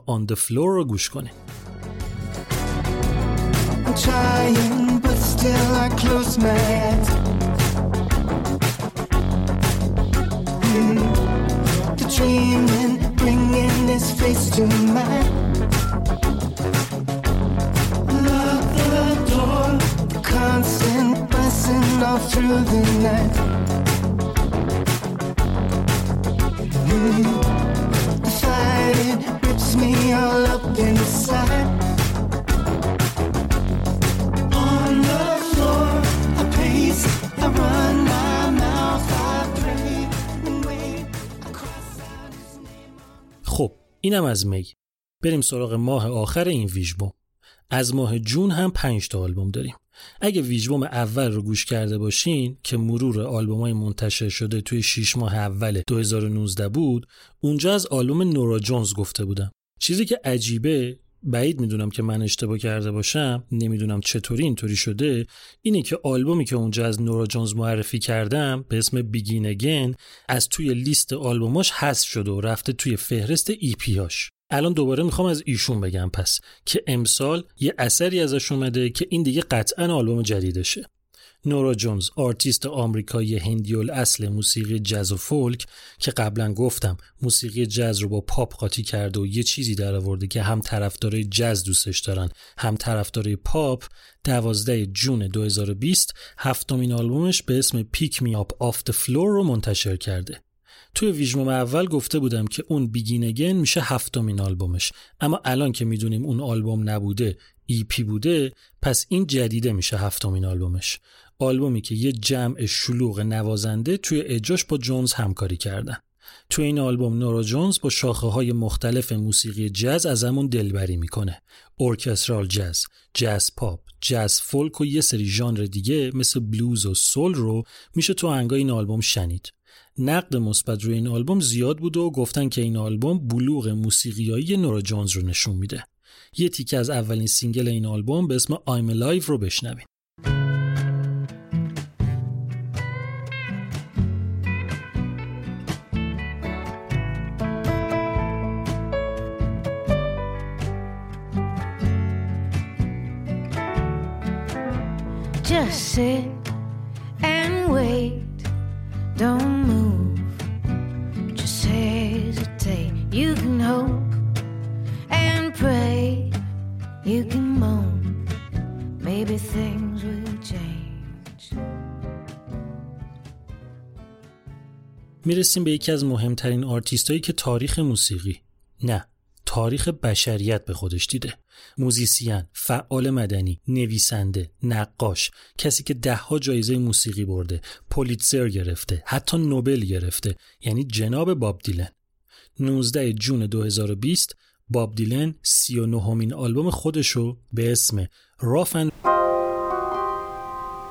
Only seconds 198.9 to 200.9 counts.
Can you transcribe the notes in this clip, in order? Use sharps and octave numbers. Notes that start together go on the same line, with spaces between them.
G3 F4 C5 D#5
F#4
G4 C6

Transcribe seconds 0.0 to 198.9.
On The Floor رو گوش but still I close my eyes. Mm. The dreaming, bringing this face to mine. Lock the door, the constant buzzing all through the night. Mm. The fire rips me all up inside. خب اینم از می. بریم سراغ ماه آخر این ویژبوم از ماه جون هم 5 تا آلبوم داریم. اگه ویژبوم اول رو گوش کرده باشین که مرور آلبوم های منتشر شده توی 6 ماه اول 2019 بود اونجا از آلبوم نورا جونز گفته بودم چیزی که عجیبه بعید می‌دونم که من اشتباه کرده باشم نمی‌دونم چطوری اینطوری شده اینه که آلبومی که اونجا از نورا جونز معرفی کردم به اسم Begin Again از توی لیست آلبوماش حذف شده و رفته توی فهرست EP هاش الان دوباره می‌خوام از ایشون بگم پس که امسال یه اثری ازش اومده که این دیگه قطعا آلبوم جدیدشه. نورا جونز آرتیست آمریکایی هندی‌الاصل موسیقی جز و فولک که قبلا گفتم موسیقی جز رو با پاپ قاطی کرده و یه چیزی در آورده که هم طرفدارای جز دوستش دارن هم طرفدارای پاپ 12 June 2020 هفتمین آلبومش به اسم Pick Me Up Off the Floor رو منتشر کرده. توی ویژبوم اول گفته بودم که اون Begin Again میشه هفتمین آلبومش. اما الان که می‌دونیم اون آلبوم نبوده EP بوده پس این جدیده میشه هفتمین آلبومش. آلبومی که یه جمع شلوغ نوازنده توی اجراش با جونز همکاری کردن. توی این آلبوم نورا جونز با شاخه های مختلف موسیقی جز ازمون دلبری می‌کنه. orchestral جز، جز پاپ، جز فولک و یه سری ژانر دیگه مثل بلوز و سول رو میشه تو آهنگای این آلبوم شنید. نقد مثبت روی این آلبوم زیاد بود و گفتن که این آلبوم بلوغ موسیقیایی نورا جونز رو نشون میده. یه تیکه از اولین single این آلبوم به اسم I'm Alive رو بشنویم Just sit and wait. Don't move. Just hesitate. You can hope and pray. You can moan. Maybe things will change. می‌رسیم به یکی از مهمترین آرتیستایی که تاریخ موسیقی نه تاریخ بشریت به خودش دیده موزیسین، فعال مدنی، نویسنده، نقاش، کسی که دهها جایزه موسیقی برده، پولیتزر گرفته، حتی نوبل گرفته، یعنی جناب باب دیلن. 19 June 2020 باب دیلن 39 همین آلبوم خودشو به اسم Rough and